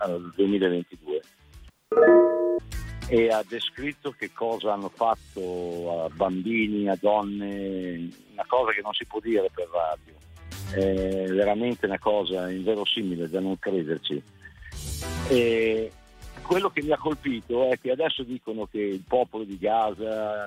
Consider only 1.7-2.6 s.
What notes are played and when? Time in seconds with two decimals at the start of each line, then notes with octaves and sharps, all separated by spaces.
1.92 A4
1.97 A#4
2.02 D#5
2.07 F4